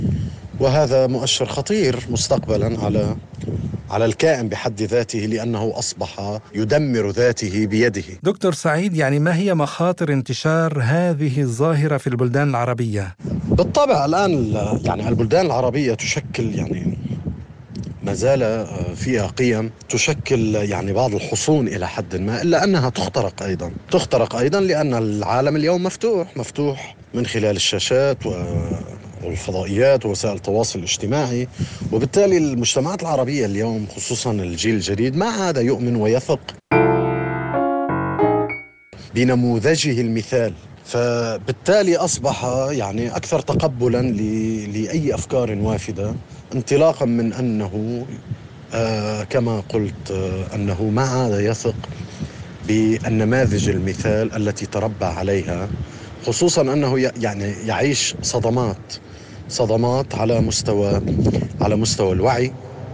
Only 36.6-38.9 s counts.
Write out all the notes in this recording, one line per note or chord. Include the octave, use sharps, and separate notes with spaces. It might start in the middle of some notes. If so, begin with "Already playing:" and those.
C2 F3 A4 D7
C#4 F4
F#1
A#1 D#4 G#4
C#7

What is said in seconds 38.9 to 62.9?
بنموذجه المثال. فبالتالي أصبح يعني أكثر تقبلا لأي أفكار وافدة انطلاقا من أنه آه كما قلت آه أنه ما عاد يثق بالنماذج المثال التي تربى عليها خصوصا أنه يعني يعيش صدمات. صدمات على مستوى على مستوى الوعي.